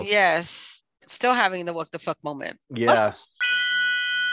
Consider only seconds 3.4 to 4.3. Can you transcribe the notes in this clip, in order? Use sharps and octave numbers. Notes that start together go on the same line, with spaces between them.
F#6 B6 D#7 F#7 G7